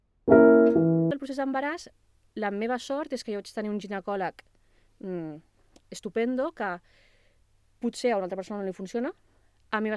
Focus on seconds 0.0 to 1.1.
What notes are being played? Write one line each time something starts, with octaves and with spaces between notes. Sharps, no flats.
A#3 C#4 E4 A#4
E3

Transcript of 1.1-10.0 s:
el procés d'embaràs, la meva sort és que jo vaig tenir un ginecòleg mm, estupendo que potser a una altra persona no li funciona. A mi va